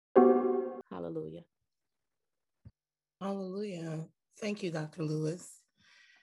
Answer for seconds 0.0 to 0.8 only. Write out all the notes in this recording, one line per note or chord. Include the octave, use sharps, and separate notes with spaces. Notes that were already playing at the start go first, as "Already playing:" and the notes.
B3 F#4 G4 C5